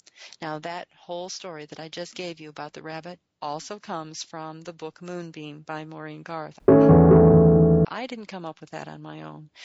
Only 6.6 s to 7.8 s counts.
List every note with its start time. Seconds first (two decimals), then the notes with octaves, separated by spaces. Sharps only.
6.68 D#3 A3 C#4
6.89 E2
7.11 D#3 A3
7.32 E2
7.53 D#3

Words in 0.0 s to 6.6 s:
Now that whole story that I just gave you about the rabbit also comes from the book Moonbeam by Maureen Garth.